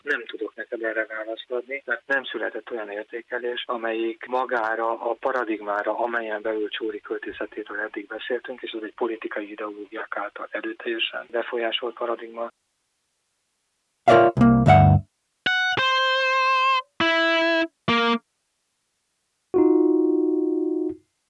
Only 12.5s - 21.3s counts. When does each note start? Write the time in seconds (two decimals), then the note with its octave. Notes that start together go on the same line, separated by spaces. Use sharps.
14.08 F4 A#4 C#5 D5 E5 F5
14.37 C2 A#3
14.66 D2 G2 E5 F#5
15.47 F#5
15.79 C5
17.01 E4
17.89 A#3
19.54 D#4 F4 F#4